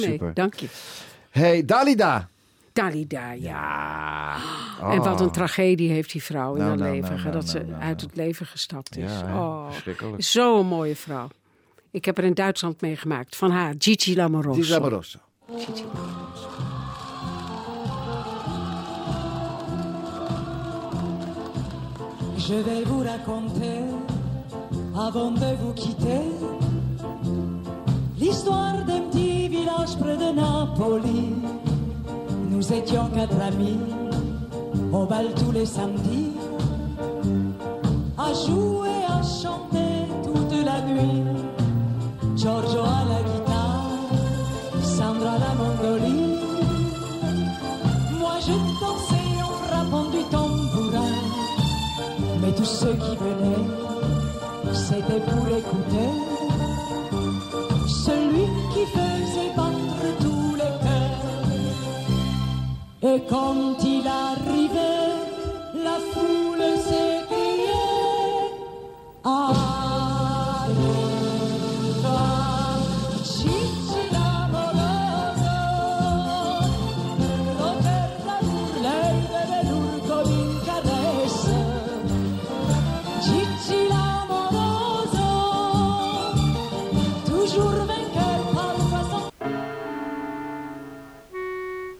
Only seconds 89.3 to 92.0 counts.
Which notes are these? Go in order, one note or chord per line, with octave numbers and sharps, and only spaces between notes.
A2 C#3 F5
D4
F#4